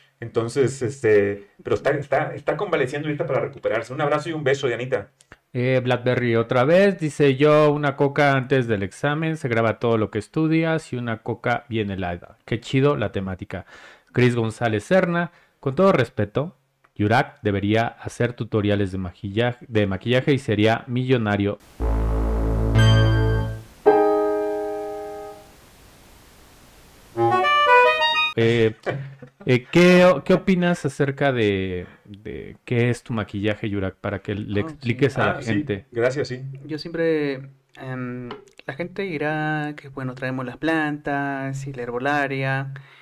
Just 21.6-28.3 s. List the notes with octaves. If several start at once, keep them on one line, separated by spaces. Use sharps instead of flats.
A1
A2 G6
D#4 G#4 G5
A#2
F#4
D5
B4
D#5
A#5
D#6